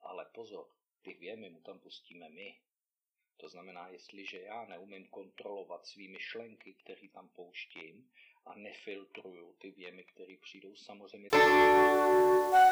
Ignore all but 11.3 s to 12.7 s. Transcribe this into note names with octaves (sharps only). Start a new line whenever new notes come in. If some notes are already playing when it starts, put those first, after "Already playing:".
D4 F#4 A4
F#5